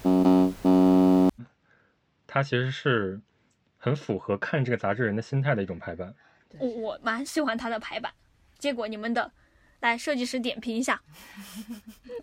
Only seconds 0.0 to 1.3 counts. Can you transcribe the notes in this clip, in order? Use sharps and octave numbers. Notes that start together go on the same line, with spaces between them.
F#2
F#2
F#2